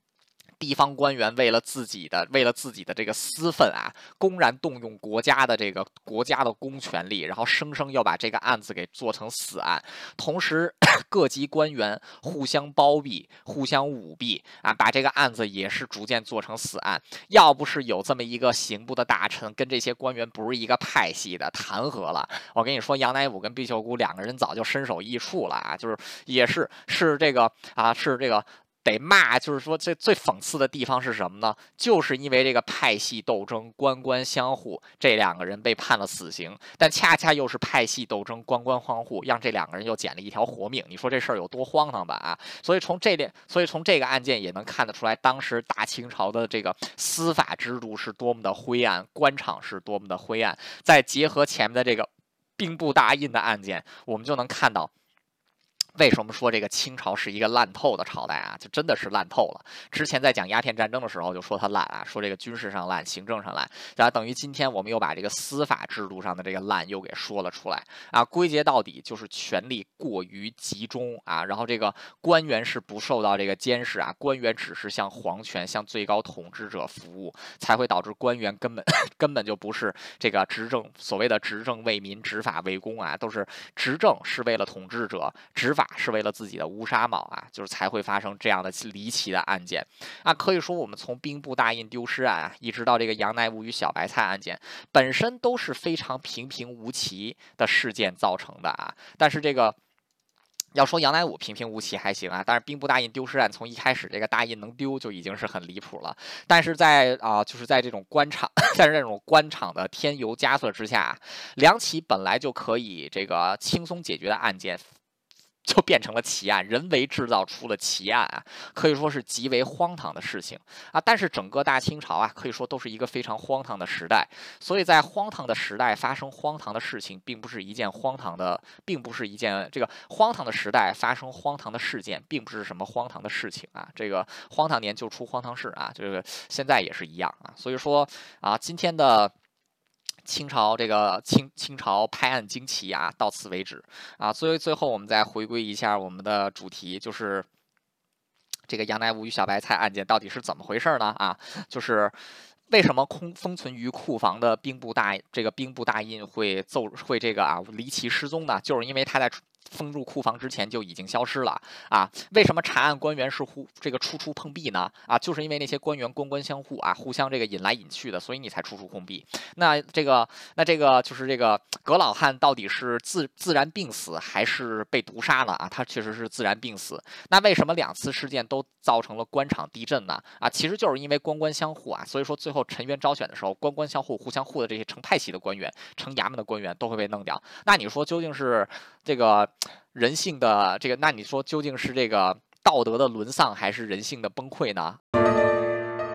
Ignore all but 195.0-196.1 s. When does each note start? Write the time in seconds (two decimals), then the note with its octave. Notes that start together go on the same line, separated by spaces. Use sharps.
195.14 A#2 A3 D5
195.25 D#5
195.37 D5
195.99 D#5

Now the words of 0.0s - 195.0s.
地方官员为了自己的为了自己的这个私愤啊，公然动用国家的这个国家的公权力，然后生生要把这个案子给做成死案。同时，各级官员互相包庇、互相舞弊啊，把这个案子也是逐渐做成死案。要不是有这么一个刑部的大臣跟这些官员不是一个派系的，弹劾了，我跟你说，杨乃武跟毕秀姑两个人早就身首异处了啊，就是也是是这个啊，是这个。得骂，就是说这最讽刺的地方是什么呢？就是因为这个派系斗争、官官相护，这两个人被判了死刑，但恰恰又是派系斗争、官官相护，让这两个人又捡了一条活命。你说这事儿有多荒唐吧？啊！所以从这点，所以从这个案件也能看得出来，当时大清朝的这个司法制度是多么的灰暗，官场是多么的灰暗。再结合前面的这个兵部大印的案件，我们就能看到。为什么说这个清朝是一个烂透的朝代啊？就真的是烂透了。之前在讲鸦片战争的时候就说它烂啊，说这个军事上烂，行政上烂，然后等于今天我们又把这个司法制度上的这个烂又给说了出来啊。归结到底就是权力过于集中啊，然后这个官员是不受到这个监视啊，官员只是向皇权、向最高统治者服务，才会导致官员根本根本就不是这个执政所谓的执政为民、执法为公啊，都是执政是为了统治者，执法。是为了自己的乌纱帽啊，就是才会发生这样的离奇的案件啊。可以说，我们从兵部大印丢失案啊，一直到这个杨乃武与小白菜案件，本身都是非常平平无奇的事件造成的啊。但是这个要说杨乃武平平无奇还行啊，但是兵部大印丢失案从一开始这个大印能丢就已经是很离谱了。但是在啊，就是在这种官场， 在这种官场的添油加醋之下，两起本来就可以这个轻松解决的案件。就变成了奇案，人为制造出了奇案啊，可以说是极为荒唐的事情啊。但是整个大清朝啊，可以说都是一个非常荒唐的时代。所以在荒唐的时代发生荒唐的事情，并不是一件荒唐的，并不是一件这个荒唐的时代发生荒唐的事件，并不是什么荒唐的事情啊。这个荒唐年就出荒唐事啊，这个现在也是一样啊。所以说啊，今天的。清朝这个清清朝拍案惊奇啊，到此为止啊。所以最后我们再回归一下我们的主题，就是这个杨乃武与小白菜案件到底是怎么回事呢？啊，就是为什么空封存于库房的兵部大这个兵部大印会奏会这个啊离奇失踪呢？就是因为他在。封入库房之前就已经消失了啊？为什么查案官员是互这个处处碰壁呢？啊，就是因为那些官员官官相护啊，互相这个引来引去的，所以你才处处碰壁。那这个那这个就是这个葛老汉到底是自自然病死还是被毒杀了啊？他确实是自然病死。那为什么两次事件都造成了官场地震呢？啊，其实就是因为官官相护啊。所以说最后陈元招选的时候，官官相护，互相护的这些成派系的官员、成衙门的官员都会被弄掉。那你说究竟是这个？人性的这个，那你说究竟是这个道德的沦丧，还是人性的崩溃呢？